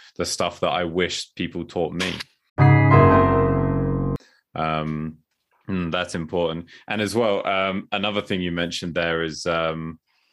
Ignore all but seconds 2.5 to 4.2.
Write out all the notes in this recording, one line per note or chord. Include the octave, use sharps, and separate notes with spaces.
G#2 C#3 G#4 B6 C7
F#1 A#3 G#4 E5 C6
A3 C4 A#4